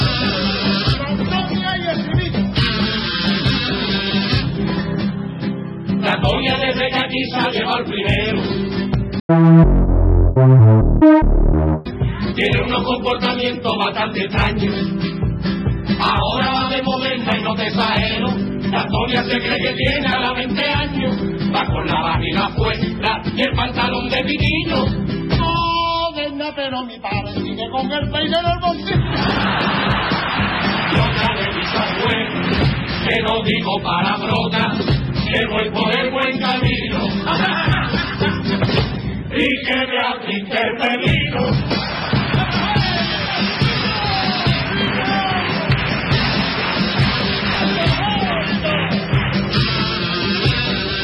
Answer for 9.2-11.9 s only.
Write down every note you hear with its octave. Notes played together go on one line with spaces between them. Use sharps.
E3
F#1
F1
C3
A2
D#1
D#4
D1
D#2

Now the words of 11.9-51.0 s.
tiene unos comportamientos bastante extraños. Ahora va de moderna y no te exagero. La Toña se cree que tiene a la 20 años. Va con la vagina fuera y el pantalón de piquillo. Moderna, pero mi padre sigue con el peine en el bolsillo. Y otra de mis abuelos, que no digo palabrota, que voy por el buen camino. y que me ha intervenido.